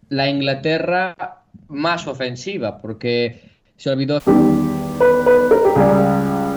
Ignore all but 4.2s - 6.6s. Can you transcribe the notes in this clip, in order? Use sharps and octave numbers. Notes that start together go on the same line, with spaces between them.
E2 D#3 G3 G4
B4
B4
A#4
G4
C#2 C#3 G3 G#4